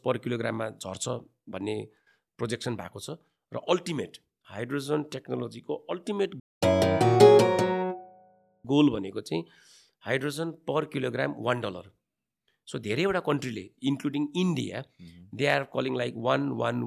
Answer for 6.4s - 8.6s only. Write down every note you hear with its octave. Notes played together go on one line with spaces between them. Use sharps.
F#2 E4
D#3
A#2 F#4
F#3 G#4
G#2 A#4
F#3